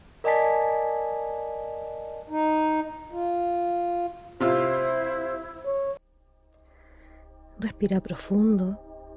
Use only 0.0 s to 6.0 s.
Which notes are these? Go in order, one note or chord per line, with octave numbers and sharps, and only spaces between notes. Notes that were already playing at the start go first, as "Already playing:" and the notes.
A#4 D5 D#5 G#5 A5 B6
D#4
F4
C3 E4 F4 C5 E6
C#5